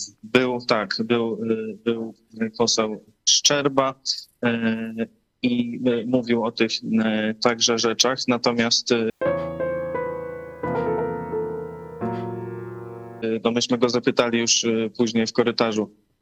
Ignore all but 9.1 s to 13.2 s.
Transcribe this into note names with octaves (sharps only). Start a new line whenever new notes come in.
C5
E2 C#3 E3 C#5
C5
B4
E2 C3 F3 A#3 B4
A#4
A4
A#4
A4
A#2 F#3 A#3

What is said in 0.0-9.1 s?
Był, tak, był, e, był poseł Szczerba e, i mówił o tych także rzeczach, natomiast